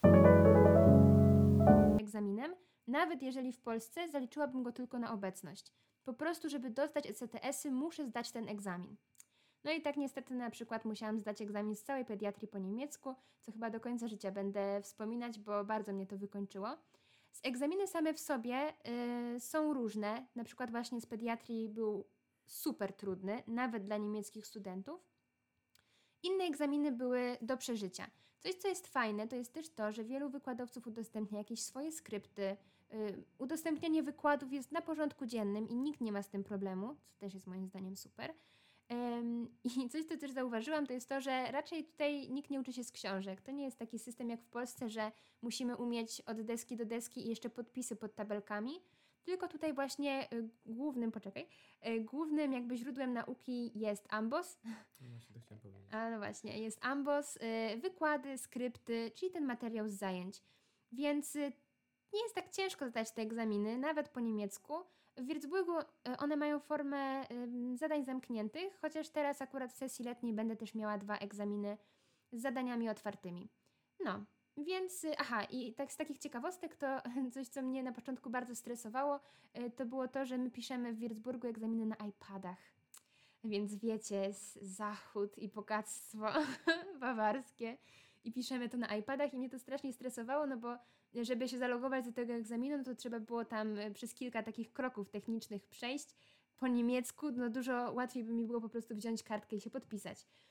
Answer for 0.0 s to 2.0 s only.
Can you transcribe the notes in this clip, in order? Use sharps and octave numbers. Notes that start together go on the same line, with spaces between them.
F#2 E3 G#3 D5
C#5
B4 D5
A4 C#5
G#4 B4
B4 D5
C#5 E5
F#2 C#3 G#3
E5
D2 D3 G#3 D5 F#5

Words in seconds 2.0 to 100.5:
egzaminem, nawet jeżeli w Polsce zaliczyłabym go tylko na obecność. Po prostu, żeby dostać ECTS-y, muszę zdać ten egzamin. No i tak niestety na przykład musiałam zdać egzamin z całej pediatrii po niemiecku, co chyba do końca życia będę wspominać, bo bardzo mnie to wykończyło. Z egzaminy same w sobie y, są różne. Na przykład właśnie z pediatrii był super trudny, nawet dla niemieckich studentów. Inne egzaminy były do przeżycia. Coś, co jest fajne, to jest też to, że wielu wykładowców udostępnia jakieś swoje skrypty. Y, udostępnianie wykładów jest na porządku dziennym i nikt nie ma z tym problemu, co też jest moim zdaniem super. I coś, co też zauważyłam, to jest to, że raczej tutaj nikt nie uczy się z książek. To nie jest taki system jak w Polsce, że musimy umieć od deski do deski i jeszcze podpisy pod tabelkami. Tylko tutaj właśnie y, głównym, poczekaj, y, głównym jakby źródłem nauki jest Ambos. No właśnie to chciałem powiedzieć. A no właśnie, jest Ambos, wykłady, skrypty, czyli ten materiał z zajęć. Więc nie jest tak ciężko zdać te egzaminy, nawet po niemiecku. W Würzburgu one mają formę zadań zamkniętych, chociaż teraz akurat w sesji letniej będę też miała dwa egzaminy z zadaniami otwartymi. No, więc, y, aha, i tak z takich ciekawostek to coś, co mnie na początku bardzo stresowało, y, to było to, że my piszemy w Würzburgu egzaminy na iPadach. Więc wiecie, zachód i bogactwo bawarskie i piszemy to na iPadach i mnie to strasznie stresowało, no bo żeby się zalogować do tego egzaminu, no to trzeba było tam y, przez kilka takich kroków technicznych przejść po niemiecku, no dużo łatwiej by mi było po prostu wziąć kartkę i się podpisać.